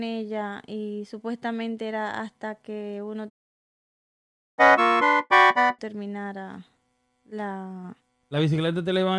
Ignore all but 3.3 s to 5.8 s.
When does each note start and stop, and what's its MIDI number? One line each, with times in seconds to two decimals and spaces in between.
4.59 4.74 61
4.59 4.74 71
4.59 4.74 75
4.59 4.74 78
4.78 4.99 58
4.78 4.99 65
4.78 4.99 85
4.78 4.99 88
5.01 5.19 62
5.01 5.19 71
5.01 5.19 84
5.31 5.50 66
5.31 5.50 74
5.31 5.50 79
5.31 5.50 83
5.31 5.50 85
5.31 5.50 86
5.56 5.69 59
5.56 5.69 74
5.56 5.69 78
5.56 5.69 83